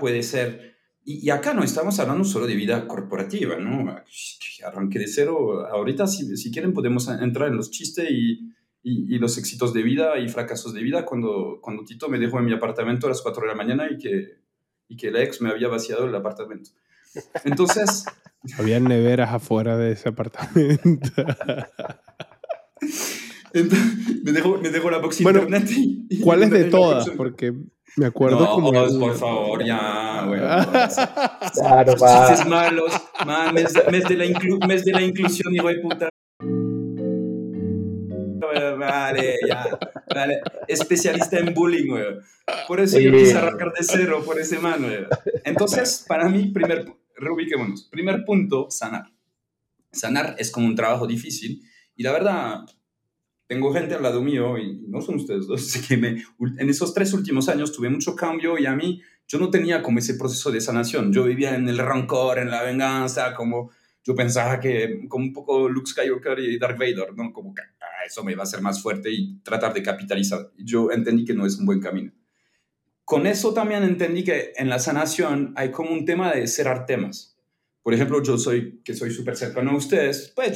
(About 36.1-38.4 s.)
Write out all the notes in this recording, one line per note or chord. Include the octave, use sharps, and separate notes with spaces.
A#2 F#3 C4 D#4 A4
F#3 A#3 D#4 A4 C5
G2 F#3 A3 D4 A4
G3 D4 F#4 C5 D#5